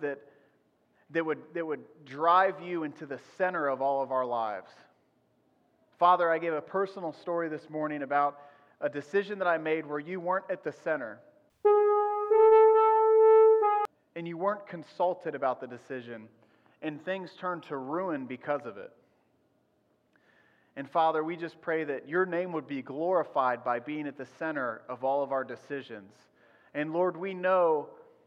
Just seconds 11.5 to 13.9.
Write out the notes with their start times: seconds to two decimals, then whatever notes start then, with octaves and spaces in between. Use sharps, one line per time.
11.65 G#4
12.30 A4
12.51 A4
12.74 A4
13.61 G#4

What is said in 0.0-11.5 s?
that, that, would, that would drive you into the center of all of our lives. Father, I gave a personal story this morning about a decision that I made where you weren't at the center